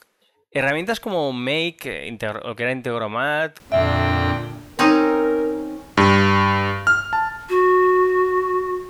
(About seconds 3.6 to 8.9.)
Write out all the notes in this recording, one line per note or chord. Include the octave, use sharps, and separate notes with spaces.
F2 A#2 D3 C4 D4 E5 G5
C4 C#4 D#4 A#4
G2
F6
A5
F#4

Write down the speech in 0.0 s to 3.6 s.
herramientas como Make, o que era Integromat,